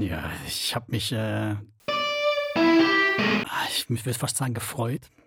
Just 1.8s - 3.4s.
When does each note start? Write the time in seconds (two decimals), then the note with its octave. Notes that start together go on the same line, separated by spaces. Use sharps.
1.89 D5
2.57 E4
2.79 G4
3.19 G#3 A3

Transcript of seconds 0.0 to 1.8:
Ja, ich habe mich, äh,